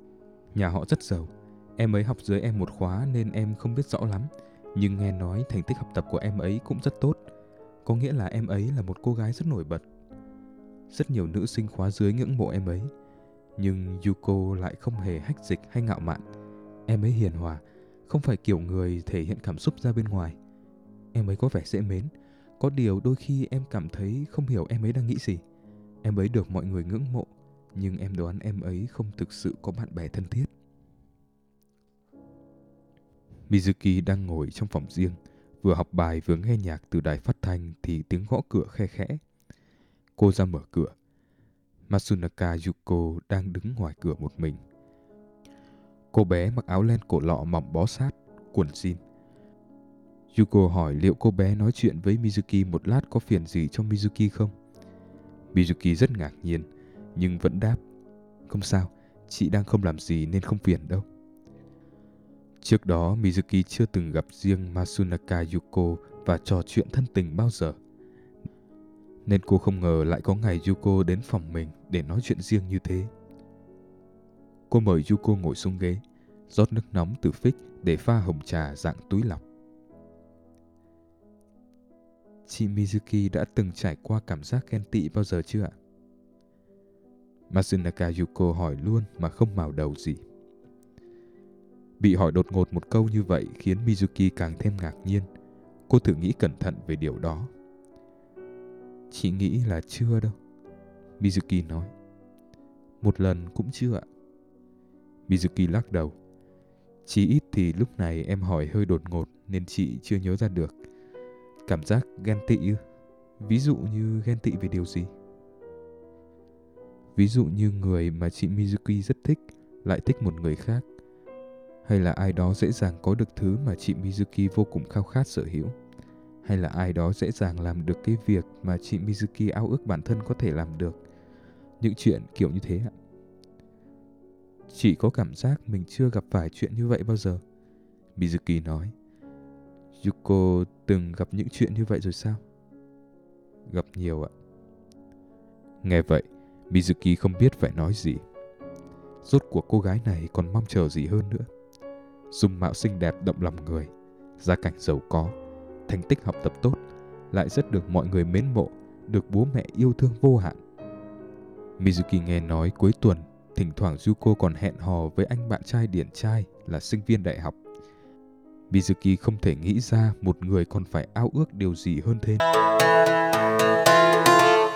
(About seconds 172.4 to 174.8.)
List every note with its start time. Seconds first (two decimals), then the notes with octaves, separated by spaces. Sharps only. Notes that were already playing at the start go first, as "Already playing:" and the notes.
Already playing: E3 E4
172.54 A2
172.80 E3
173.06 E3
173.33 A2
173.59 E3
173.86 E3 F4
174.13 A2
174.26 F4
174.39 A3